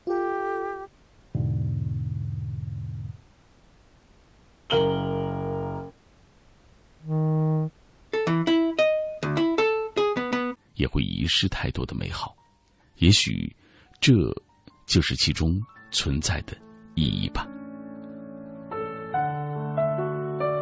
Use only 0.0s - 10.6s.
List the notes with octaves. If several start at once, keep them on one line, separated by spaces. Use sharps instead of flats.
F4 G4 A4
E2 G#2 B2 D3
F#1 A#4 F#7 G7
D#3
A4
E3
E4
D#5
D2
E4
A4
G#4
B3
B3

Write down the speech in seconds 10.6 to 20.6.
也会遗失太多的美好。也许，这就是其中存在的意义吧。